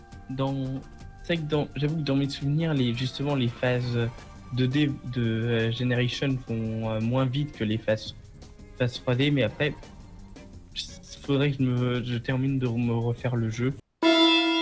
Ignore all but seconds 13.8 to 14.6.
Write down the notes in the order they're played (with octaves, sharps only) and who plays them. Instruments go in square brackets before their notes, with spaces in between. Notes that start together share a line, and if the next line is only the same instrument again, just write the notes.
[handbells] E4 [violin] E5 F5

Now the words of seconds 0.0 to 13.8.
Dans... C'est que dans... j'avoue que dans mes souvenirs, les... justement, les phases 2D de euh, Generation vont euh, moins vite que les phases... phases 3D, mais après, il faudrait que je, me... je termine de me refaire le jeu.